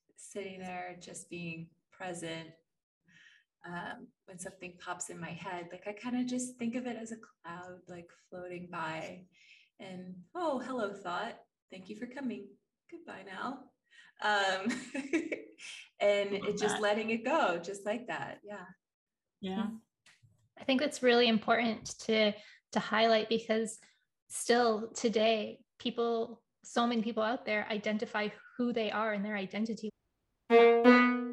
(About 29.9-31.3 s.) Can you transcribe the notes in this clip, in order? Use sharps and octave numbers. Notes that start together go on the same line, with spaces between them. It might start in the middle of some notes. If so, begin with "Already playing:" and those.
A#3
B3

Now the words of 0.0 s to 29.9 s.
sitting there, just being present. Um, when something pops in my head, like I kind of just think of it as a cloud, like floating by. And oh, hello, thought. Thank you for coming goodbye now. Um, and it just letting it go, just like that. Yeah. Yeah. I think that's really important to to highlight because still today, people, so many people out there identify who they are and their identity